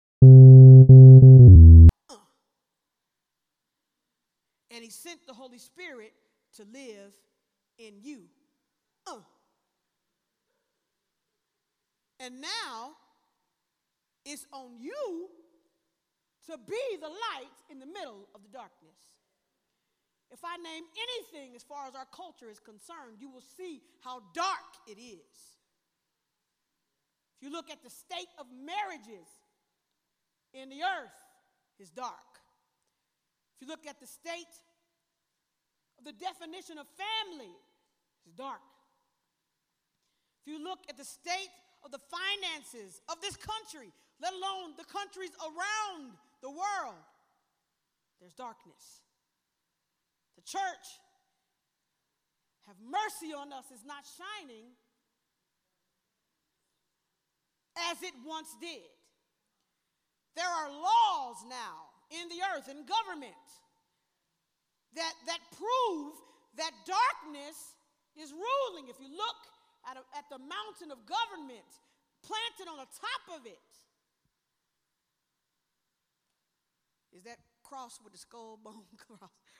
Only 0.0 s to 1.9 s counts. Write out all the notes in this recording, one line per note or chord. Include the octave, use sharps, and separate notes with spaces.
C3
C3
C3
B2
F#2
E2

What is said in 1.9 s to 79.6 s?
Uh. And he sent the Holy Spirit to live in you. Uh. And now it's on you to be the light in the middle of the darkness. If I name anything as far as our culture is concerned, you will see how dark it is. If you look at the state of marriages in the earth, it's dark. If you look at the state of the definition of family, it's dark. If you look at the state of the finances of this country, let alone the countries around the world, there's darkness. The church, have mercy on us, is not shining as it once did. There are laws now in the earth and government that, that prove that darkness is ruling. If you look at, a, at the mountain of government planted on the top of it, is that cross with the skull bone cross